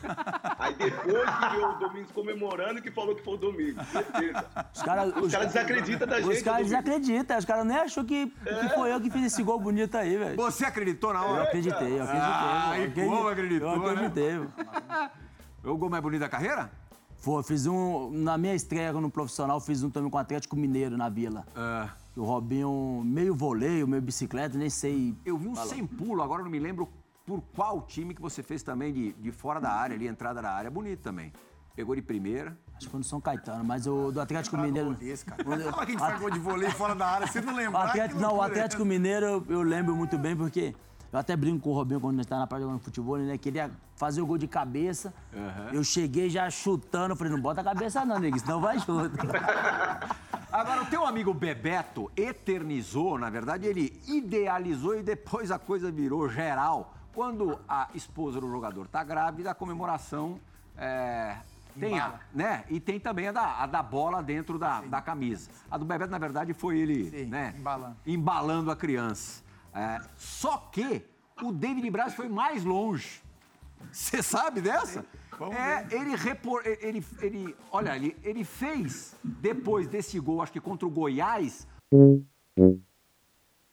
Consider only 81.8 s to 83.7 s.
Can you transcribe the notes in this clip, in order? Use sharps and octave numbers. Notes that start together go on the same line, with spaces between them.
C#3
F#2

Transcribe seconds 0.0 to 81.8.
Aí depois que viu o Domingos comemorando que falou que foi o Domingos. Certeza. Os caras Os caras desacreditam da gente. Os caras desacreditam. Os caras nem achou que, que foi eu que fiz esse gol bonito aí, velho. Você acreditou na Eu hora? acreditei, eu acreditei. Ah, eu e acreditei, como acreditou, Eu né? acreditei. mano. É o gol mais bonito da carreira? Foi, fiz um. Na minha estreia no profissional, fiz um também com o Atlético Mineiro na vila. É. O Robinho, meio voleio, meio bicicleta, nem sei. Eu vi um sem pulo, agora não me lembro por qual time que você fez também de, de fora da área, ali, entrada da área. Bonito também. Pegou de primeira. Acho que foi no São Caetano, mas o do Atlético Mineiro. Esse, cara. Fala que a gente faz gol de vôlei fora da área, você não O lembra? Não, o Atlético Mineiro eu lembro muito bem, porque eu até brinco com o Robinho quando a gente tá na praia jogando futebol, né? Queria fazer o gol de cabeça. Eu cheguei já chutando, falei, não bota a cabeça não, nego, senão vai junto. Agora, o teu amigo Bebeto eternizou, na verdade, ele idealizou e depois a coisa virou geral. Quando a esposa do jogador tá grávida, a comemoração é, tem a, né? E tem também a da, a da bola dentro da, da camisa. A do Bebeto, na verdade, foi ele, Sim, né? embalando. Embalando a criança. É, só que o David Braz foi mais longe. Você sabe dessa? Vamos é, ele repor, ele, ele, olha, ele, ele fez depois desse gol, acho que contra o Goiás